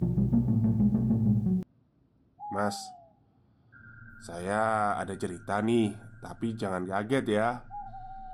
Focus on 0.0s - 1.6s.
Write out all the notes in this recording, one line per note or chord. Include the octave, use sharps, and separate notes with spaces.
B1 F3
B1 G3
B1 A#3
A2 A3
B1 A3
B1 G#3
B1 A3
A2 A3
B1 G#3
F#3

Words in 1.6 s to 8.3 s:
Mas Saya ada cerita nih Tapi jangan kaget ya